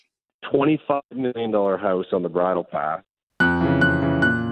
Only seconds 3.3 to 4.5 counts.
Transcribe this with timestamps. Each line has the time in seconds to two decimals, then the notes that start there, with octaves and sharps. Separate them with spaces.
3.40 F2 F#6
3.61 C#3 E3
3.81 F2 F#6
4.02 C#3 E3
4.22 A#2 F#6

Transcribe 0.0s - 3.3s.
twenty five million dollar house on the bridle path,